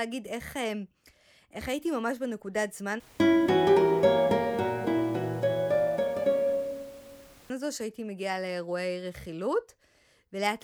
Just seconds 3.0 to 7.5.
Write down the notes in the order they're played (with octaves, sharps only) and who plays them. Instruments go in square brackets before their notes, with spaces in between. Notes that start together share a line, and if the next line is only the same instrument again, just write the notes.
[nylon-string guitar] C#4 E4
E3 F#4
G4
E3 A#4
A#3 C#5
A#3 A#4
A#2 F#4
A#2 E4
E3 F#4
E3 C#5
A#3 D5
A#3 C#5
D5
C#4 C#5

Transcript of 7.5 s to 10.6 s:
הזו, שהייתי מגיעה לאירועי רכילות. ולאט